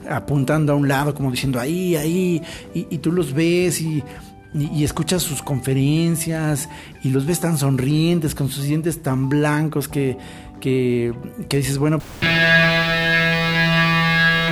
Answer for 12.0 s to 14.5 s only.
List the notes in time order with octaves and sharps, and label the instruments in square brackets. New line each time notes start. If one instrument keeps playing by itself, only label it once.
[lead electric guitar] E3 E4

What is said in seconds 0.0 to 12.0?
apuntando a un lado, como diciendo, ahí, ahí, y, tú los ves y, y, escuchas sus conferencias y los ves tan sonrientes, con sus dientes tan blancos que, que, que dices, bueno,